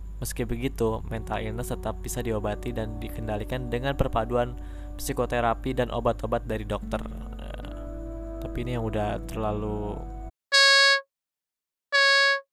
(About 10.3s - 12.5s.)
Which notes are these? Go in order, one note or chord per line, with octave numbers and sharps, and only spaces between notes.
C#5
C#5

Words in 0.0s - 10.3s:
Meski begitu, mental illness tetap bisa diobati dan dikendalikan dengan perpaduan psikoterapi dan obat-obat dari dokter. Uh, tapi ini yang udah terlalu